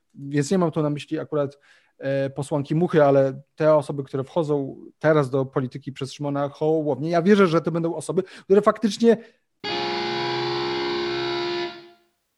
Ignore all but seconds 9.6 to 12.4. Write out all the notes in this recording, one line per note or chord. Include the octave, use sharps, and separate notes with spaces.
F4 G#4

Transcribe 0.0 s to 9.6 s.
więc nie mam tu na myśli akurat e, posłanki Muchy, ale te osoby, które wchodzą teraz do polityki przez Szymona Hołownię, ja wierzę, że to będą osoby, które faktycznie